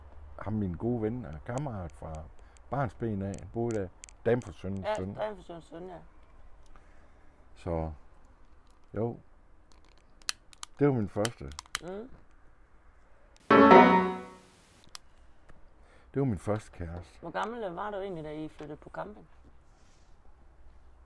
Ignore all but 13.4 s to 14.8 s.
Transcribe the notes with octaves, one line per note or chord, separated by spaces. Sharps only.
A3 C#4
F#3 B3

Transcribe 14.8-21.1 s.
Det var min første kæreste. Hvor gammel var du egentlig, da I flyttede på camping?